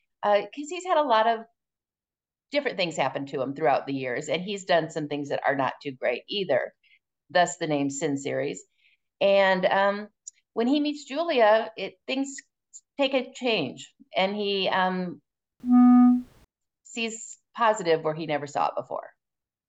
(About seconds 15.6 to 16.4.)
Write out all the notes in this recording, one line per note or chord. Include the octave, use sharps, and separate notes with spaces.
B3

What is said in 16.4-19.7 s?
sees positive where he never saw it before.